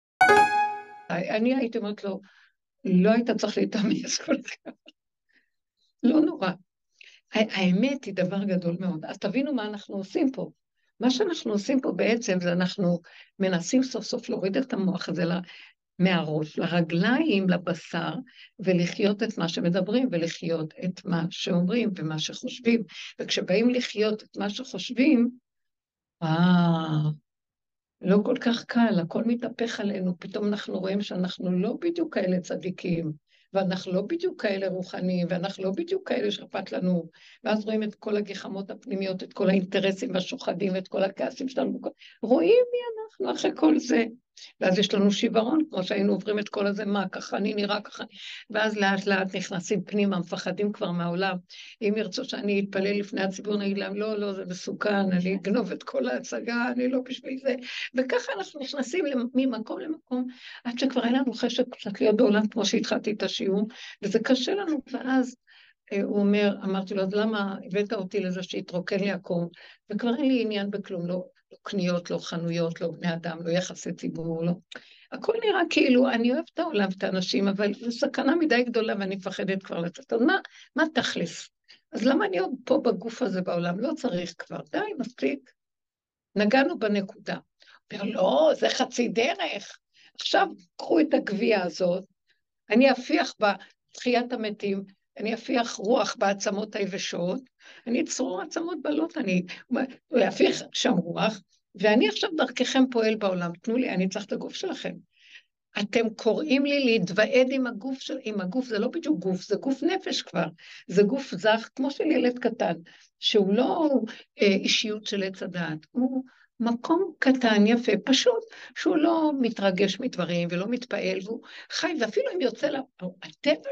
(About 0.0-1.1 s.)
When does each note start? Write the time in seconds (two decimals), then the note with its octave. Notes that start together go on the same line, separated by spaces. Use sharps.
0.21 F#5
0.29 G#4
0.37 G#5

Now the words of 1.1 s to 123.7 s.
אני הייתי אומרת לו, לא היית צריך להתאמץ כל כך. לא נורא. האמת היא דבר גדול מאוד. אז תבינו מה אנחנו עושים פה. מה שאנחנו עושים פה בעצם זה אנחנו מנסים סוף סוף להוריד את המוח הזה מהראש לרגליים, לבשר, ולחיות את מה שמדברים, ולחיות את מה שאומרים ומה שחושבים. וכשבאים לחיות את מה שחושבים, אה, לא כל כך קל, הכל מתהפך עלינו, פתאום אנחנו רואים שאנחנו לא בדיוק כאלה צדיקים, ואנחנו לא בדיוק כאלה רוחניים, ואנחנו לא בדיוק כאלה שאכפת לנו, ואז רואים את כל הגחמות הפנימיות, את כל האינטרסים והשוחדים, ואת כל הכעסים שלנו, רואים מי אנחנו אחרי כל זה. ואז יש לנו שיוורון, כמו שהיינו עוברים את כל הזה, מה, ככה אני נראה ככה, ואז לאט לאט נכנסים פנימה, מפחדים כבר מהעולם. אם ירצו שאני אתפלל לפני הציבור, נגיד להם, לא, לא, זה מסוכן, אני אגנוב את כל ההצגה, אני לא בשביל זה. וככה אנחנו נכנסים ממקום למקום, עד שכבר אין לנו חשק קצת להיות בעולם כמו שהתחלתי את השיעור, וזה קשה לנו, ואז אה, הוא אומר, אמרתי לו, אז למה הבאת אותי לזה שהתרוקן לי הקום, וכבר אין לי עניין בכלום, לא, לא קניות, לא חנויות, לא בני אדם, לא יחסי ציבור, לא. הכל נראה כאילו, אני אוהבת את העולם ואת האנשים, אבל זו סכנה מדי גדולה ואני מפחדת כבר לצאת. אז מה, מה תכלס? אז למה אני עוד פה בגוף הזה בעולם? לא צריך כבר, די, מספיק. נגענו בנקודה. אומר, לא, זה חצי דרך. עכשיו, קחו את הגבייה הזאת, אני אפיח בתחיית המתים, אני אפיח רוח בעצמות היבשות, אני אצרור עצמות בלות, אני אפיח שם רוח, ואני עכשיו דרככם פועל בעולם, תנו לי, אני צריך את הגוף שלכם. אתם קוראים לי להתוועד עם הגוף של... עם הגוף, זה לא בדיוק גוף, זה גוף נפש כבר. זה גוף זך, כמו של ילד קטן, שהוא לא אה, אישיות של עץ הדעת, הוא מקום קטן, יפה, פשוט, שהוא לא מתרגש מדברים ולא מתפעל, והוא חי, ואפילו אם יוצא לה... הטבע